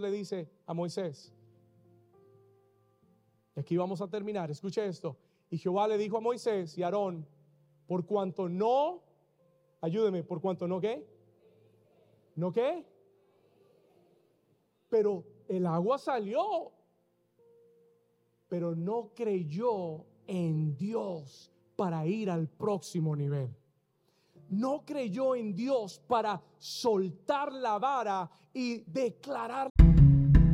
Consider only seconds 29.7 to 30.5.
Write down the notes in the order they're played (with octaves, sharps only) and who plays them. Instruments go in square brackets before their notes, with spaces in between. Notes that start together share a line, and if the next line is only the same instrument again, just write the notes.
[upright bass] E3
C#3
E3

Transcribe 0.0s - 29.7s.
le dice a Moisés. Y aquí vamos a terminar. Escuche esto. Y Jehová le dijo a Moisés y a Aarón, por cuanto no, ayúdeme, por cuanto no qué, no qué, pero el agua salió, pero no creyó en Dios para ir al próximo nivel no creyó en Dios para soltar la vara y declarar